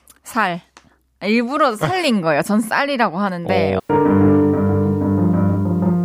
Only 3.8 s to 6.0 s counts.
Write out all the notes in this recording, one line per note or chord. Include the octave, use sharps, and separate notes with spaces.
D3 A#4
G2
D3
D3
G2
D3
D3
G2
F3
G2
G2
F3
F3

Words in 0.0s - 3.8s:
살. 일부러 살린 거예요. 전 쌀이라고 하는데 오.